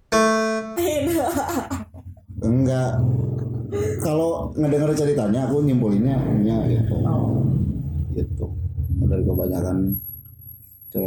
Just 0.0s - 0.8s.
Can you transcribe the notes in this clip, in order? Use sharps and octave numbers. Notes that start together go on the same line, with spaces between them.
A3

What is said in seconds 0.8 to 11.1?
main Enggak. Kalau ngedenger ceritanya aku nyimpulinnya punya gitu. oh Gitu. Dari kebanyakan cewek